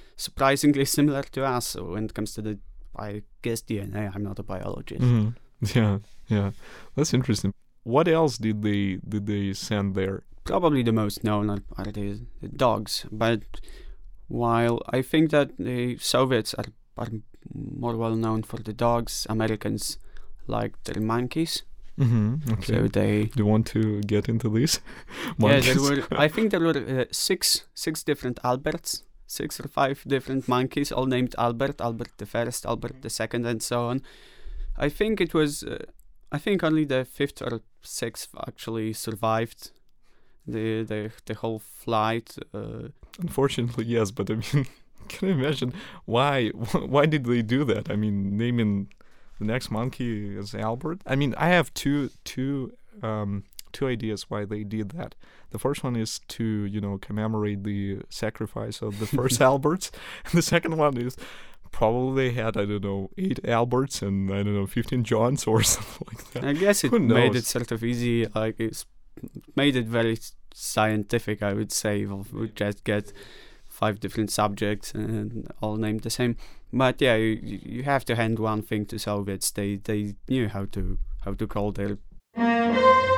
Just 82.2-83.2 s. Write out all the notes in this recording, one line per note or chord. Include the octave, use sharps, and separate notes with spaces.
A#3
C5